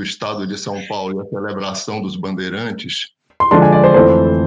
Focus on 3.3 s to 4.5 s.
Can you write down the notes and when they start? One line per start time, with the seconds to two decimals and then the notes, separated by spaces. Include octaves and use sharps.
3.40 C6
3.51 D3 F3 G#3 D4 C6
3.62 G#5
3.72 D5
3.84 C5
3.94 F2 E3 A3 C4 F4 C5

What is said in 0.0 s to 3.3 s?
o Estado de São Paulo e a celebração dos bandeirantes,